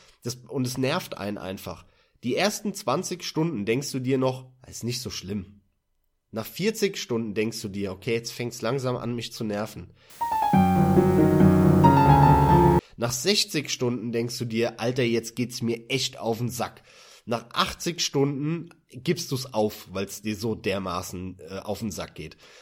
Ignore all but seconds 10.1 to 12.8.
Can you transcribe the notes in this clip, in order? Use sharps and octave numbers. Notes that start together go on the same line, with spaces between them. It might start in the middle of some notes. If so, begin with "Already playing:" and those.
A#5
A5
G#5
F#2 G5
G1
F#3
D#3
F#2
G1
C#3 A#5
A5
D2 G#5
D2 A5
F3 A5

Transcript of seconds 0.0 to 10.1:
Das, und es nervt einen einfach. Die ersten 20 Stunden denkst du dir noch, ist nicht so schlimm. Nach 40 Stunden denkst du dir, okay, jetzt fängt's langsam an, mich zu nerven.